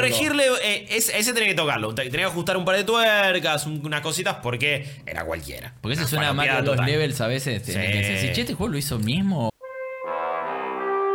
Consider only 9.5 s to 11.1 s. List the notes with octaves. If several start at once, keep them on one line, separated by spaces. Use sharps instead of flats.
C5
E2
C2
G4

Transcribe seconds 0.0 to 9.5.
corregirle, eh, ese, ese tenía que tocarlo. Tenía que ajustar un par de tuercas, un- unas cositas, porque era cualquiera. Porque se suena mal los total. levels a veces. Sí. que decir, che, este juego lo hizo mismo.